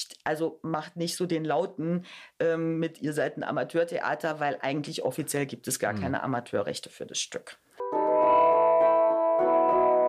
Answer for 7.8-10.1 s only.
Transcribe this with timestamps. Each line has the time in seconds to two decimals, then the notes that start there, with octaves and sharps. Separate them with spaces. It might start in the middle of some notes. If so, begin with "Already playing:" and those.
Already playing: G4 B4
7.92 G3 D#4 A4
8.07 B4
8.22 A3 E4 F#5
8.51 A3 E4
8.80 A3 E4 G5
9.10 A3 E4
9.39 F#3 B3 E4 F#5
9.54 E5
9.69 F#3 B3 E4 D#5